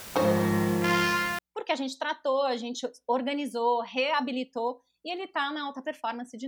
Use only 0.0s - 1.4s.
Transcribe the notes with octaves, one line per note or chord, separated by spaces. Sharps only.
G#2 D#3 F3 D#4 C5 C#5
F4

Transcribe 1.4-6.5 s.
Porque a gente tratou, a gente organizou, reabilitou e ele tá na alta performance de